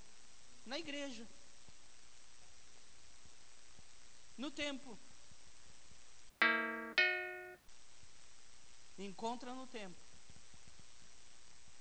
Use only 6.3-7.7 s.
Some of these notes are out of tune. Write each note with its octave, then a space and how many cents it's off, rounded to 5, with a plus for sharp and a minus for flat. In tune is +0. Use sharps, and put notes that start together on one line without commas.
A#3 -35 E4 -25 B4 +0
F#4 -35 D#5 +0